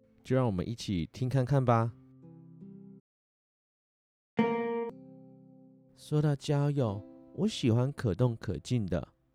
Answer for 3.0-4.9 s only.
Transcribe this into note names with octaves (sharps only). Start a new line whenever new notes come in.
A#3